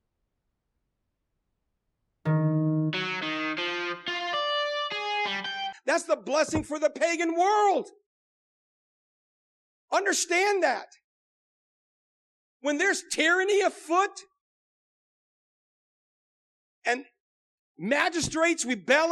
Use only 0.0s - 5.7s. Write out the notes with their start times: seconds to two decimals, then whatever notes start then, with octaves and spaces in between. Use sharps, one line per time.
2.25 D#3
2.94 F#3
3.23 D#3
3.58 F3
4.08 F4
4.33 D5
4.92 G#4
5.25 G3
5.45 G5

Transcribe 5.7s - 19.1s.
that's the blessing for the pagan world. Understand that. When there's tyranny afoot, and magistrates rebel